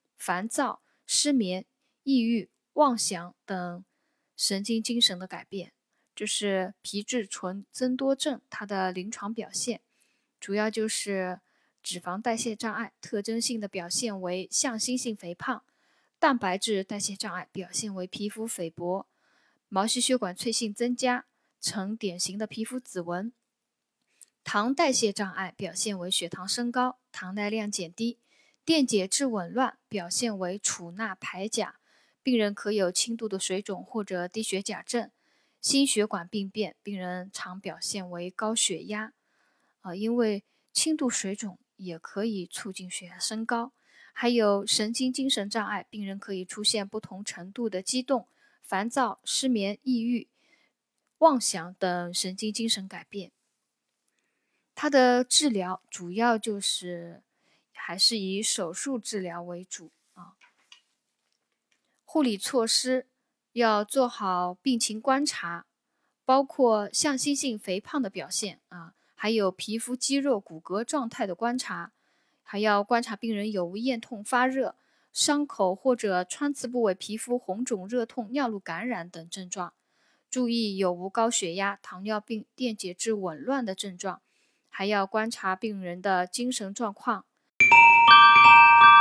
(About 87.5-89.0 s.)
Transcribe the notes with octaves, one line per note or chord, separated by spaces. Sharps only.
D7
A#5 E7
D6 G6 G7
D7
A#5 E7
D6 G6